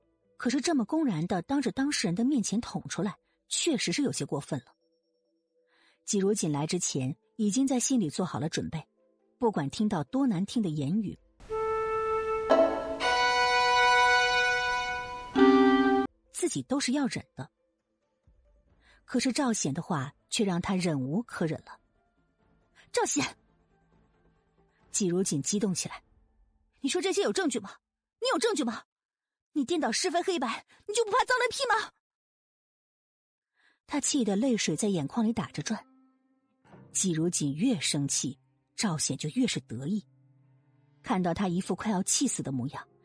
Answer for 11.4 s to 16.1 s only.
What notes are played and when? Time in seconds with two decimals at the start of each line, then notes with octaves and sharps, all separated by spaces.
11.49 A4
12.50 C#4 E4
13.00 B4 F#5
15.36 C4 C#4 G4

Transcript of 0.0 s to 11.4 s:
可是这么公然的当着当事人的面前捅出来，确实是有些过分了。季如锦来之前，已经在心里做好了准备。不管听到多难听的言语，